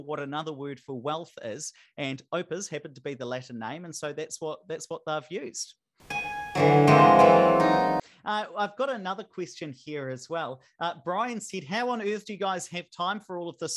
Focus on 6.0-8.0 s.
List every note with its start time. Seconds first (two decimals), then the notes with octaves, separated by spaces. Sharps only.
6.10 G#5
6.55 D3 E3 F#3
6.87 E3 F3 G#3 A#3 C4
7.19 E3 F#3 F4
7.60 D#4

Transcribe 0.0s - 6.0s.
what another word for wealth is. And Opes happened to be the Latin name. And so that's what that's what they've used.